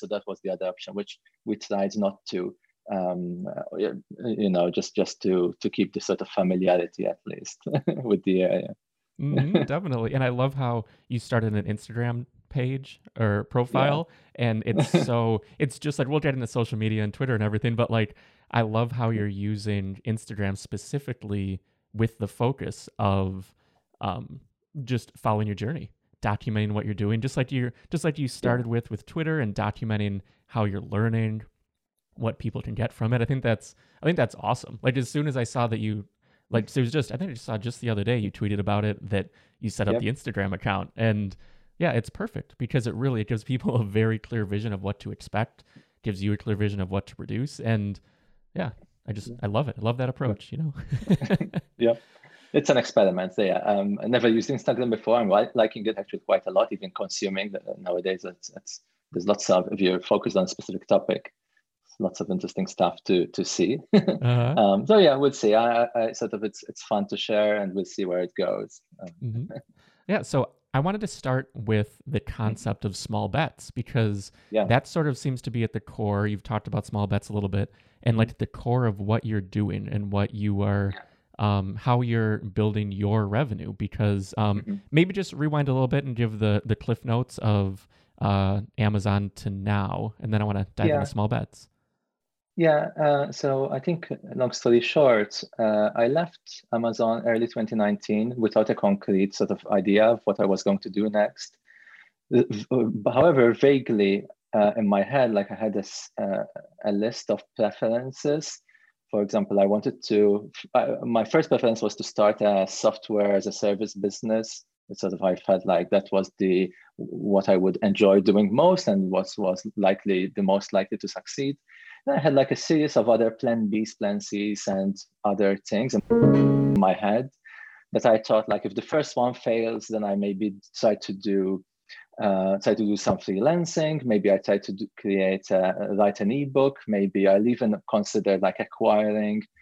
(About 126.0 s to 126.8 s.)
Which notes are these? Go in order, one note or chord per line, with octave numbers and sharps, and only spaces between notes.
A#3
C#3 G#3 C#4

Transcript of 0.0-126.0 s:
So that was the other option, which we tried not to, um, uh, you know, just just to to keep the sort of familiarity at least with the area. mm-hmm, definitely, and I love how you started an Instagram page or profile yeah. and it's so it's just like we'll get into social media and twitter and everything but like i love how you're using instagram specifically with the focus of um, just following your journey documenting what you're doing just like you just like you started yeah. with with twitter and documenting how you're learning what people can get from it i think that's i think that's awesome like as soon as i saw that you like so it was just i think i just saw just the other day you tweeted about it that you set up yep. the instagram account and yeah, it's perfect because it really it gives people a very clear vision of what to expect, gives you a clear vision of what to produce, and yeah, I just I love it. I love that approach. You know. yeah, it's an experiment. So, yeah, um, I never used Instagram before. I'm liking it actually quite a lot. Even consuming nowadays, it's, it's there's lots of if you're focused on a specific topic, lots of interesting stuff to to see. uh-huh. um, so yeah, we'll see. I, I, sort of it's it's fun to share, and we'll see where it goes. Um, mm-hmm. Yeah. So I wanted to start with the mm-hmm. concept of small bets because yeah. that sort of seems to be at the core. You've talked about small bets a little bit, and like at the core of what you're doing and what you are, um, how you're building your revenue. Because um, mm-hmm. maybe just rewind a little bit and give the the cliff notes of uh, Amazon to now, and then I want to dive yeah. into small bets. Yeah, uh, so I think, long story short, uh, I left Amazon early 2019 without a concrete sort of idea of what I was going to do next. However, vaguely uh, in my head, like I had this, uh, a list of preferences. For example, I wanted to, my first preference was to start a software as a service business. It's sort of, I felt like that was the, what I would enjoy doing most and what was likely the most likely to succeed. I had like a series of other plan Bs, plan Cs, and other things in